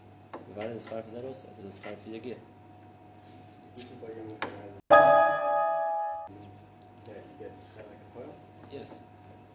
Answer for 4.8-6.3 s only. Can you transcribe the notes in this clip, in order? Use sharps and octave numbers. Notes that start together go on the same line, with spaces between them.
D5 E5 G#5 D#6 G#6